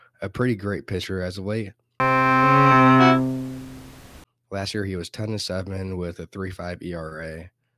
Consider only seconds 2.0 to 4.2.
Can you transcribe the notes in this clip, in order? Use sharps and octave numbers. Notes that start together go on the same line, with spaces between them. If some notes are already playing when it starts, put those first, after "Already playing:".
Already playing: C3 C4
C#3
C3
E4 F#4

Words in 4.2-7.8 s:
last year he was 10 to 7 with a 3.5 era